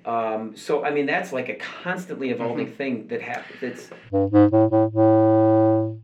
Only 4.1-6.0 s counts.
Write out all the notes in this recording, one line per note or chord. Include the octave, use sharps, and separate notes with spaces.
G2
G#2
A2
A2
A2